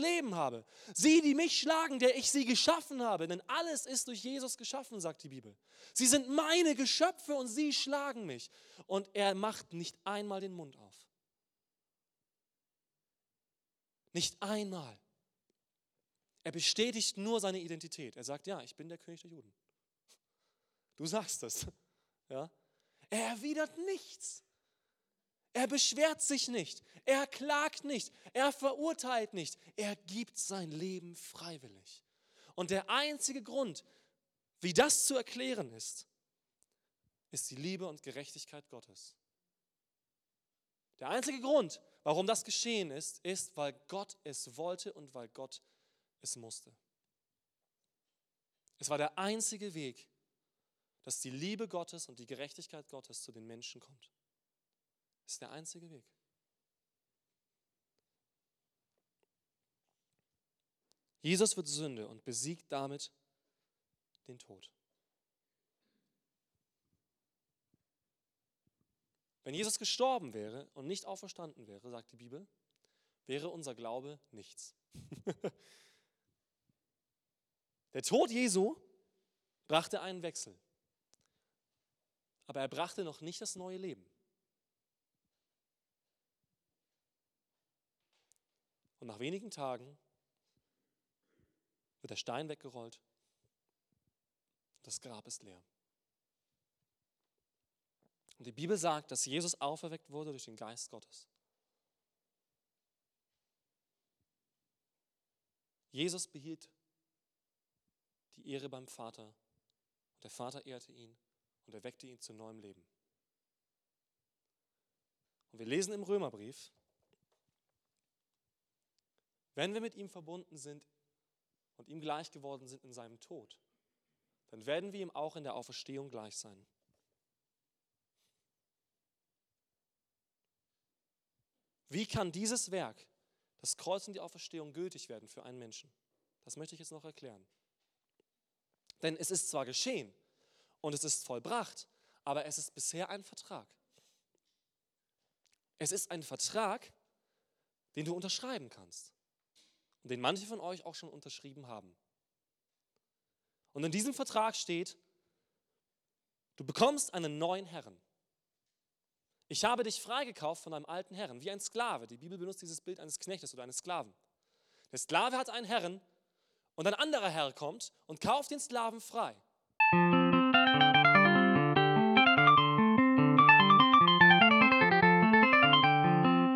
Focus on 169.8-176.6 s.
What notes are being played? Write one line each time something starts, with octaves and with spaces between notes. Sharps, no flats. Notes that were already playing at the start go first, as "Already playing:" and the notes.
Already playing: A5
F3
C4
C4
C4 F5
G5
D3
G5
D3 G5
F5
G3 D5
F4
C4
D3
D3 G4
A3
C4 G5
F5
D3 F5
D6
D3 C6
A3
C4
D3
D3 D6
A5
G3 C6
D6
C4 C6
D6
F3
C6
F3 A5
G5
A3 F5
D5
C4 C5
C5
F3 A4
G4
F3 A4
A3
A4
C4 C5
D5
D3 F5
C6
D3 G5
F3
C4